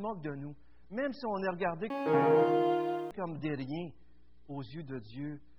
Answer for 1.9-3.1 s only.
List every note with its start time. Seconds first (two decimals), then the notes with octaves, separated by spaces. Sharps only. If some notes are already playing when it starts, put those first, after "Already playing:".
Already playing: C#4
2.06 D#3
2.13 C#3
2.22 D#3
2.33 D#3 F4